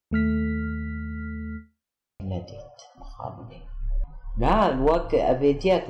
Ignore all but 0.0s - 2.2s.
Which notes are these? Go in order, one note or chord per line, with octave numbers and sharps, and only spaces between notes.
D#2 A3 F6 B6